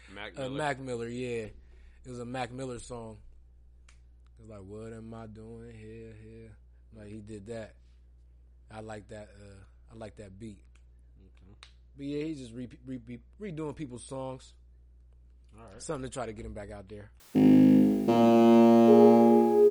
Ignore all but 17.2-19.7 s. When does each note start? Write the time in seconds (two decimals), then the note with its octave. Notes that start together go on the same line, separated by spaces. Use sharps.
17.35 G#1
18.08 A#2
18.89 G#4